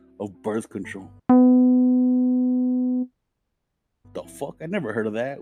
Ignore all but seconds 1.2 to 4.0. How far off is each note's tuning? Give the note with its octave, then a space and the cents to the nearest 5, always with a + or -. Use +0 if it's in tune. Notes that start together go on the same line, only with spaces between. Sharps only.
B3 +30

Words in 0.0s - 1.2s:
of birth control.